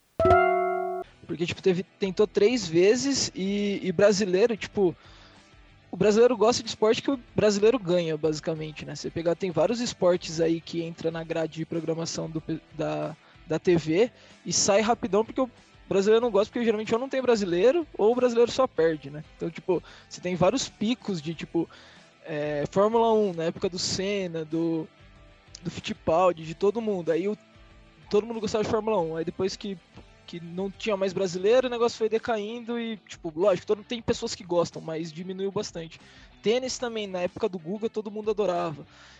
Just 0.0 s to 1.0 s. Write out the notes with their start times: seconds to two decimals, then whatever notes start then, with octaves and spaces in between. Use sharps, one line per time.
0.20 E5
0.25 F#4
0.30 F5